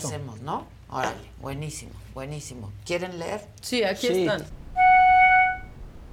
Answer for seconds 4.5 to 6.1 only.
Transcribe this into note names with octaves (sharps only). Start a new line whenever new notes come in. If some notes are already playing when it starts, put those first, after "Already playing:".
F#5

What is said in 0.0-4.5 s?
qué hacemos, ¿no? Órale, buenísimo, buenísimo. ¿Quieren leer? Sí, aquí Sí. están.